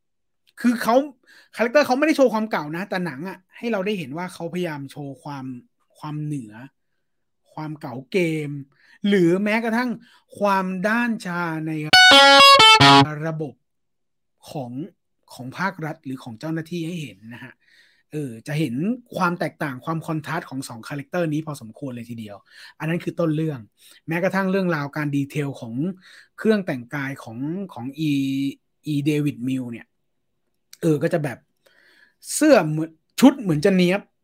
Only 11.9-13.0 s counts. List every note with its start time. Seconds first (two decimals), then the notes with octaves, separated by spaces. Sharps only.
11.94 F#5
12.11 C#4
12.40 C#5
12.60 A4
12.81 C#3